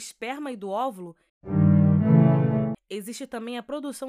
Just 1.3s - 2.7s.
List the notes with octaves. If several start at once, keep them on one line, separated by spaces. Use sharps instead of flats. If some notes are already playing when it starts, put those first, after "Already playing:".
G2 D#3 G3
A#2 C#3 E3 A3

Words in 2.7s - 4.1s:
existe também a produção